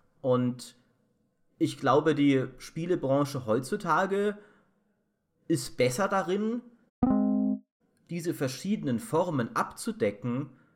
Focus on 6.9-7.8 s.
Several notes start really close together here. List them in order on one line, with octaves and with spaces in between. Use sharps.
B3 C4 G#3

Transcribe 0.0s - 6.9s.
und ich glaube, die Spielebranche heutzutage ist besser darin,